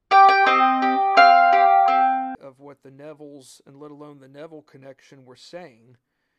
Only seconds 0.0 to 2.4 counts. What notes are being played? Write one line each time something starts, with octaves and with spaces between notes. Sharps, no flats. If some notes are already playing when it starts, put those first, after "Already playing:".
G4 G5
G5
C4 D#5
G4
C4 F5
G4
C4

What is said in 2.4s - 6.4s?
of what the Nevilles, and let alone the Neville connection, were saying.